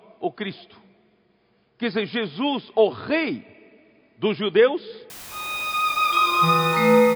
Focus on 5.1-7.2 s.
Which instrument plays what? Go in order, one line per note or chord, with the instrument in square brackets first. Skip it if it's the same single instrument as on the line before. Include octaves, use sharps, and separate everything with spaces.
[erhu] D#6
[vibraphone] F4 C6
[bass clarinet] E3
[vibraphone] A3 B4 A#5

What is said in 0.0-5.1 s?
o Cristo. Quer dizer, Jesus, o Rei dos judeus